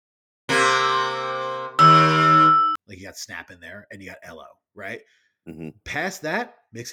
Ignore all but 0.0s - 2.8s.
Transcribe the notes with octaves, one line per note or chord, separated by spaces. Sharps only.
C3 A#3
D#2 E6